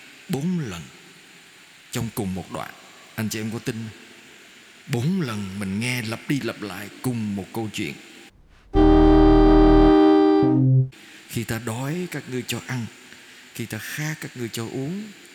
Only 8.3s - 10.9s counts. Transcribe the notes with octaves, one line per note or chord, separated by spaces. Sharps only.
D#1 D#4 G4
C3